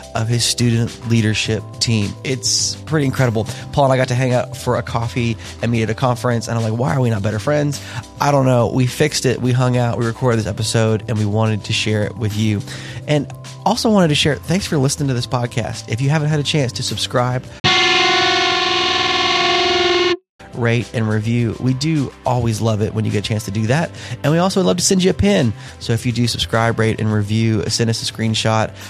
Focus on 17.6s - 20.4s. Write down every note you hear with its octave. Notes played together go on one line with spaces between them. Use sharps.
F4 F#4